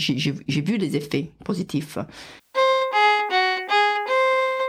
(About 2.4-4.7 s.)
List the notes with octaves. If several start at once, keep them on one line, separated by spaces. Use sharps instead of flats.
C5
G#4
F#4
G#4
C5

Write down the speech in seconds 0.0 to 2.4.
j'ai vu les effets positifs.